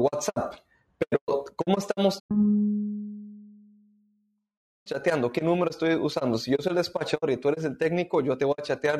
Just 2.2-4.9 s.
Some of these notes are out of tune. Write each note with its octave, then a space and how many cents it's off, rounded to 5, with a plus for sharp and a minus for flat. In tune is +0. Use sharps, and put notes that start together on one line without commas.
G#3 +5